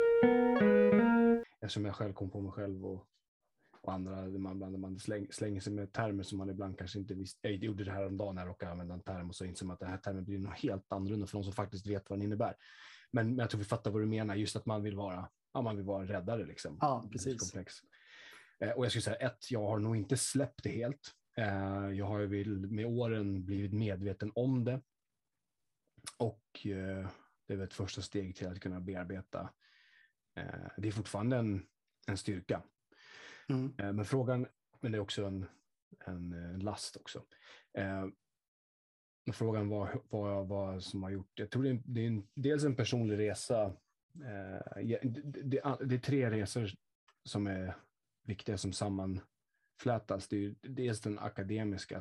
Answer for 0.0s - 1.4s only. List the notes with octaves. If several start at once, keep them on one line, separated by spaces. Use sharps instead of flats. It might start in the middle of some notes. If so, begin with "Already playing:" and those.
Already playing: A#4
B3
C#5
G#3 B4
G#3
A#3 A#4